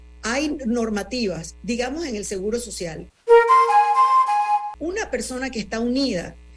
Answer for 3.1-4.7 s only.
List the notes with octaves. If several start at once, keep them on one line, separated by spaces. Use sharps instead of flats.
A#4
C6
G#5
C6
G#5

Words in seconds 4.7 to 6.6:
Una persona que está unida